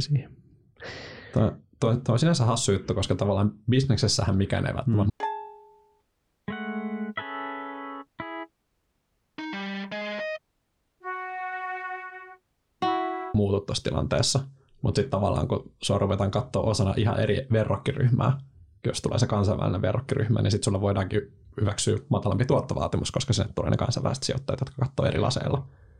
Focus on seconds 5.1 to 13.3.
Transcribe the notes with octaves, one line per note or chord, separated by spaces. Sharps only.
G#4 A5
G#3 A3 F#5
C#4 G#4 A4 B4 E5
E4 G#4
D#4
G3
G#3
D#5
F#4
E4 F#4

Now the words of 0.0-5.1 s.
siihen. Tuo, tuo, on sinänsä hassu juttu, koska tavallaan bisneksessähän mikään ei välttämättä Mm.